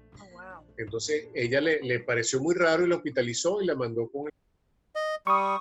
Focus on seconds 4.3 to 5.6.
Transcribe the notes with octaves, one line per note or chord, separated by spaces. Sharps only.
D#5
G3 C#6 D#6